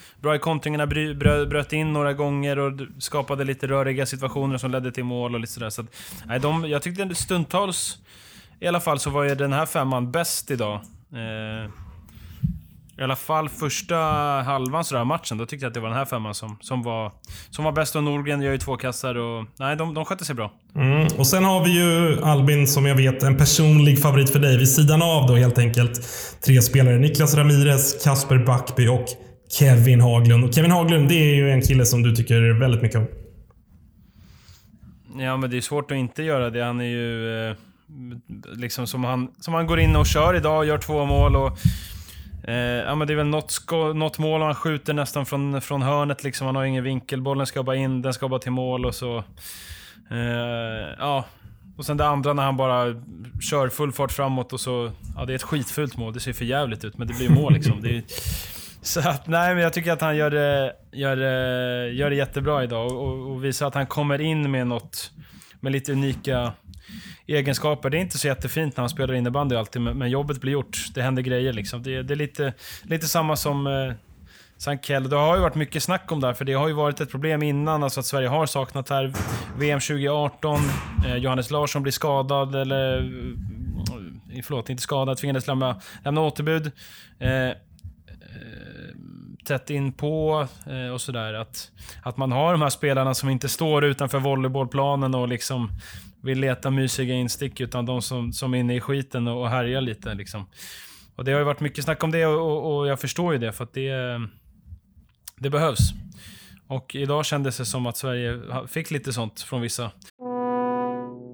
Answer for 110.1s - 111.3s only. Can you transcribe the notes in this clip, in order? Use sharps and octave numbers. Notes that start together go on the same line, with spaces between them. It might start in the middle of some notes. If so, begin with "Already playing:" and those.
C#2 B2 B3